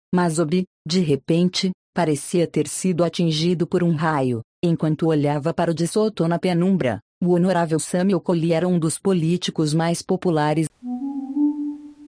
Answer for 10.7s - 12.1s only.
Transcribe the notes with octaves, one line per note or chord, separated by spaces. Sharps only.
B3
C#4
C4
D4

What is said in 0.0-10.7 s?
mas Obi, de repente, parecia ter sido atingido por um raio, enquanto olhava para o de Soto na penumbra. O honorável Samuel Collie era um dos políticos mais populares.